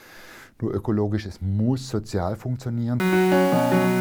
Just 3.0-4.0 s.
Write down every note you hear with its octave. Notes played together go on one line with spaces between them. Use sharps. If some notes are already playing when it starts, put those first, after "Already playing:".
Already playing: F#3
F#4
C#4
B2
F#3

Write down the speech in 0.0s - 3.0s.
nur ökologisch, es muss sozial funktionieren